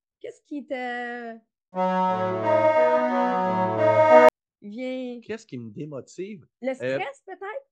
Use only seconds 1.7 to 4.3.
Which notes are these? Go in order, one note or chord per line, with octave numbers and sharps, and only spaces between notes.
F#3
A2
D#4
B3
F#3
A2
D#4
B3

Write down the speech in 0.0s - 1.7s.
qu'est-ce qui te